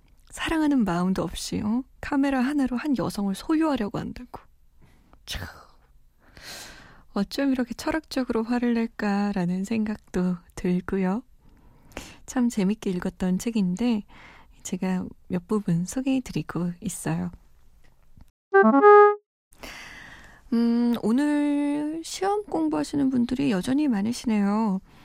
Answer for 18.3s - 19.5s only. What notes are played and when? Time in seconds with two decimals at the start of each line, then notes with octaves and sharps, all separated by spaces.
18.54 G4
18.63 A3
18.72 C#4
18.82 G#4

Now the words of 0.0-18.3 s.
사랑하는 마음도 없이 어? 카메라 하나로 한 여성을 소유하려고 한다고. 참 어쩜 이렇게 철학적으로 화를 낼까라는 생각도 들고요. 참 재밌게 읽었던 책인데 제가 몇 부분 소개해 드리고 있어요.